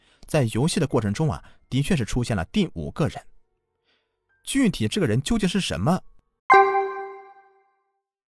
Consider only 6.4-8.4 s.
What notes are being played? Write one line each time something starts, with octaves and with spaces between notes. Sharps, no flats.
G4 G5 C6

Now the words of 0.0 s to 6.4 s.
在游戏的过程中啊，的确是出现了第五个人。具体这个人究竟是什么，